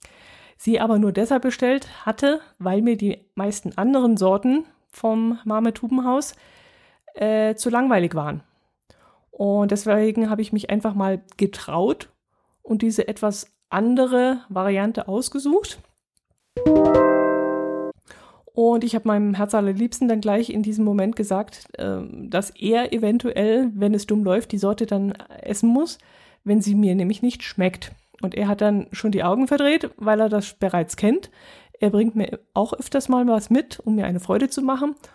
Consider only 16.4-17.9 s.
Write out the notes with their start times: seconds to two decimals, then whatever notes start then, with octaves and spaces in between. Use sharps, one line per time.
16.57 B4
16.66 D#4
16.76 G4
16.85 E5
16.95 C5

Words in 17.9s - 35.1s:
Und ich habe meinem Herz allerliebsten dann gleich in diesem Moment gesagt, äh, dass er eventuell, wenn es dumm läuft, die Sorte dann essen muss, wenn sie mir nämlich nicht schmeckt. Und er hat dann schon die Augen verdreht, weil er das bereits kennt. Er bringt mir auch öfters mal was mit, um mir eine Freude zu machen.